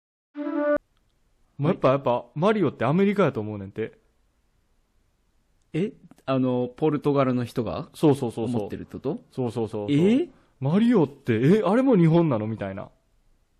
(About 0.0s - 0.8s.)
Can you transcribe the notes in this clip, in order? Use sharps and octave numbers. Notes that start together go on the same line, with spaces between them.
D4
E4
D4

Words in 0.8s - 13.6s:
もうやっぱ、やっぱ、マリオってアメリカやと思うねんて。え？あの、ポルトガルの人がそうそうそうそう思って。るってこと？そうそうそうそう。え？マリオって、え、あれも日本なの？みたいな。